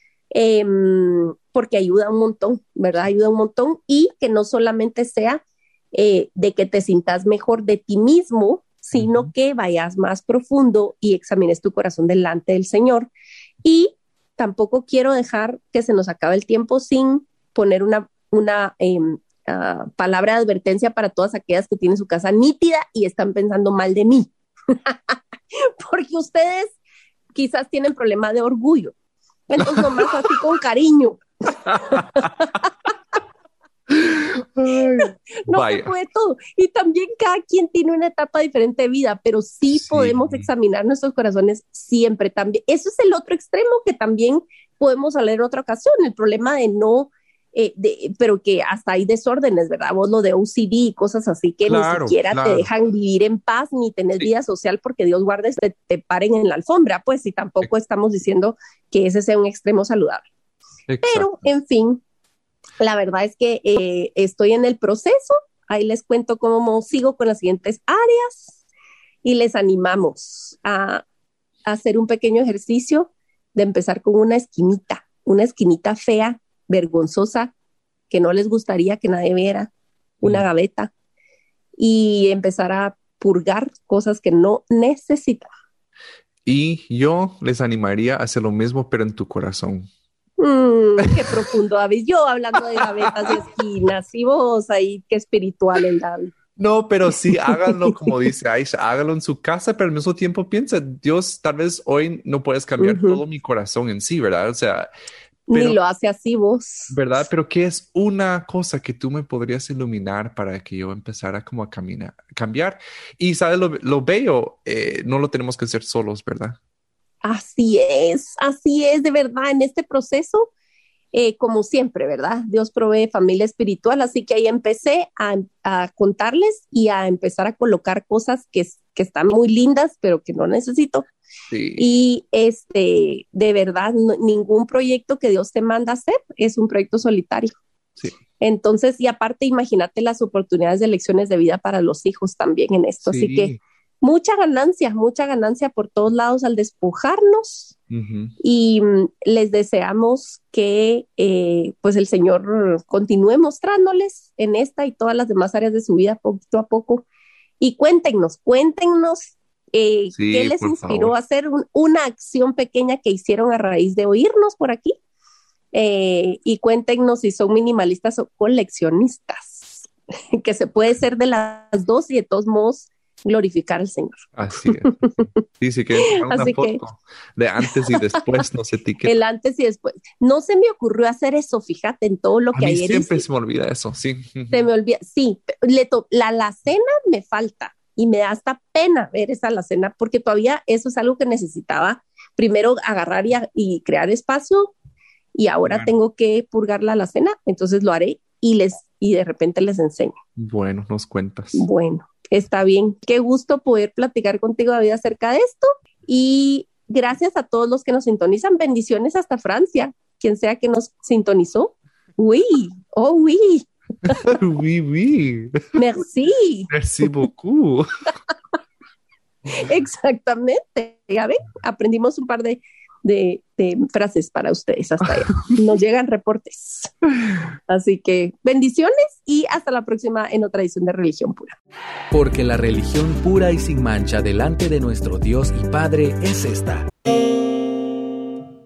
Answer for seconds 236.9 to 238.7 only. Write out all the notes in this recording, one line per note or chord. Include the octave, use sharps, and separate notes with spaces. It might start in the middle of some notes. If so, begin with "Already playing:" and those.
C3 A#3